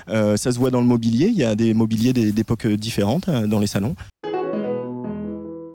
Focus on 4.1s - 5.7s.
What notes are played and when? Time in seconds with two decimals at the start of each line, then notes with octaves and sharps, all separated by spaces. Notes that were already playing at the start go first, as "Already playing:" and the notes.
4.23 E3 G#4
4.34 F#4
4.43 E3 C#4
4.53 G#3
4.64 B2 B3
4.83 B2
5.04 E2 G#3
5.24 E3
5.44 E3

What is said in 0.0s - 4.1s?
Euh, ça se voit dans le mobilier. Il y a des mobiliers d'époques différentes dans les salons.